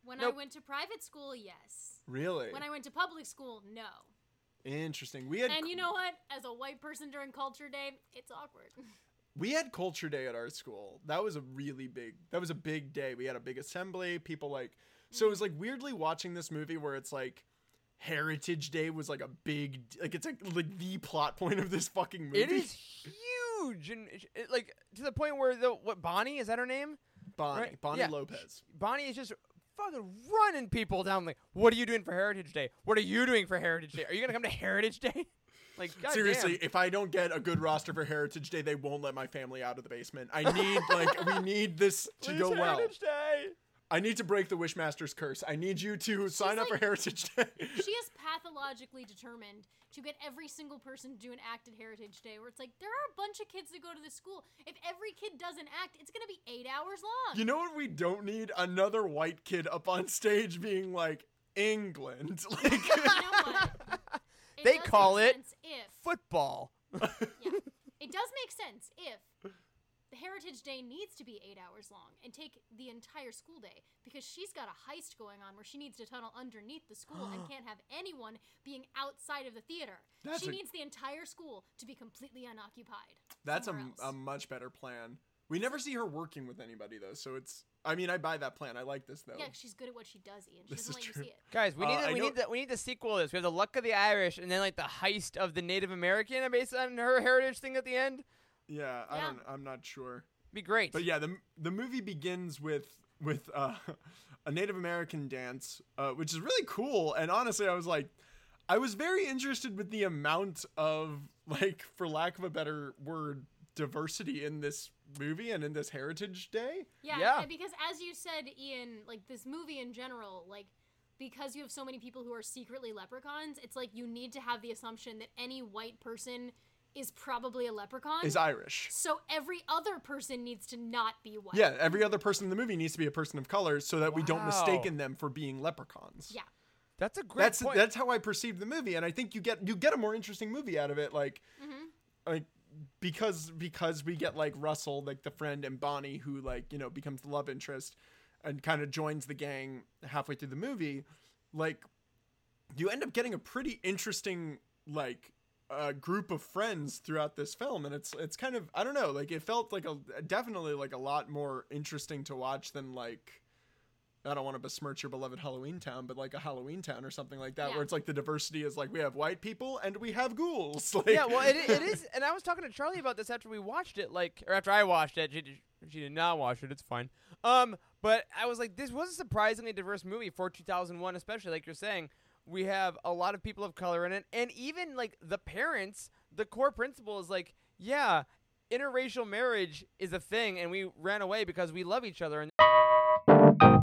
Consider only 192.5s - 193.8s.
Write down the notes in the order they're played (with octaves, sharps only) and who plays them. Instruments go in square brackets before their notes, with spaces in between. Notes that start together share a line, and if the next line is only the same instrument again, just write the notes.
[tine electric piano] D#5 B5 C#6
D3 D#3 G3 A3 A#3 D4
B1 G#2 B2 D#3 G5 D#6